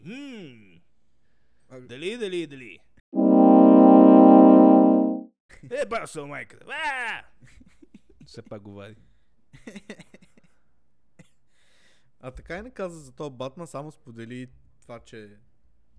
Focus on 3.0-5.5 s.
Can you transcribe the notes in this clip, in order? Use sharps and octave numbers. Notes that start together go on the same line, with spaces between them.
G3 A#3 C4 D#4